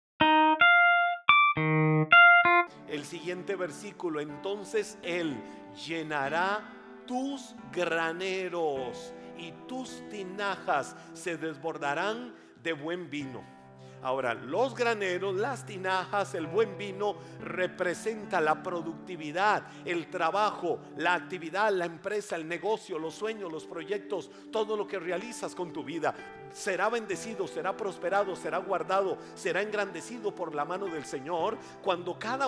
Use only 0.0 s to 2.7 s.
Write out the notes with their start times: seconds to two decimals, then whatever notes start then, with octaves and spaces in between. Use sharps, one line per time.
0.21 D#4
0.61 F5
1.29 D6
1.57 D#3
2.12 F5
2.45 F4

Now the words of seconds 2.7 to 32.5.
el siguiente versículo, entonces Él llenará tus graneros y tus tinajas se desbordarán de buen vino. Ahora, los graneros, las tinajas, el buen vino representa la productividad, el trabajo, la actividad, la empresa, el negocio, los sueños, los proyectos, todo lo que realizas con tu vida. Será bendecido, será prosperado, será guardado, será engrandecido por la mano del Señor cuando cada